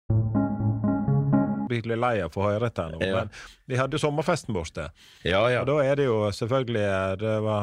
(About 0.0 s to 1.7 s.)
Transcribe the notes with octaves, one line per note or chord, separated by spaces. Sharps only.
A2
G#3 C#4
A2
G#3 C#4
C#3
G#3 C#4